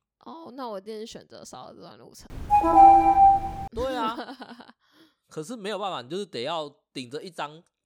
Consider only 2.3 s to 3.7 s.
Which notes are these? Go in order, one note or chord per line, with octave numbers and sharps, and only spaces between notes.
G#5
E4
G5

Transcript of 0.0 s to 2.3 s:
哦，那我一定选择少了这段路程。